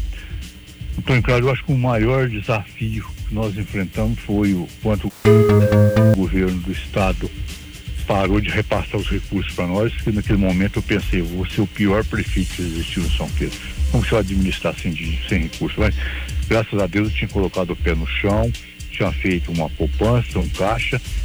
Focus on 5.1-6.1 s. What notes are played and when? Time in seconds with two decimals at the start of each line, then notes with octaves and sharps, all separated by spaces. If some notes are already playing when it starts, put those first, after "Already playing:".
5.25 A2 G#4
5.49 G#2
5.61 C5
5.72 G#2
5.96 A2